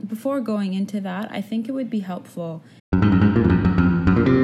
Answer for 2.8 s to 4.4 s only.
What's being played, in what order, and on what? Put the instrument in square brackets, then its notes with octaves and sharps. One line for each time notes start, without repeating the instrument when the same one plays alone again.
[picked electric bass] F#2
G#2
F#2
G#2
A#2
F2
F#2
F#2
F2
F#2
A#2
C3